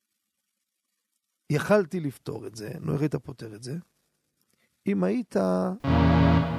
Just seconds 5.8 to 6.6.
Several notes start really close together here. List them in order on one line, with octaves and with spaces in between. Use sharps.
C#3 E2 A#2